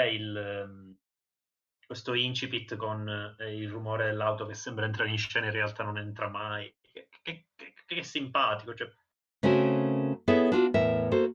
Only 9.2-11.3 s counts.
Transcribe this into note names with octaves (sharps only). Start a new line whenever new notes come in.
C#3 A3 C4 C#4 F#4 A#4
B3 E4 G#4 A4 C#5 E5
D4 F4 F#4
E2 A2 A#4 E5
A#3 F#4 A4 C5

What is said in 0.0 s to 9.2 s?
il, mm, questo incipit con eh, il rumore dell'auto che sembra entrare in scena in realtà non entra mai. Che, che, che, che simpatico, cioè,